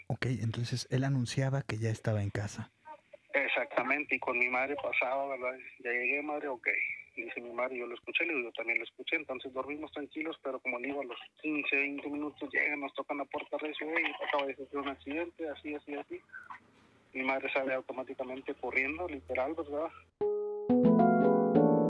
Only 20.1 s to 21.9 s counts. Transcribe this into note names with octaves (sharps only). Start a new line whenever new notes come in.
G#4
B3
F3 A3 B4
F#4 F5
C#4 G4 G#4 B4
E3 A#3 D4 A4 C#5 F#5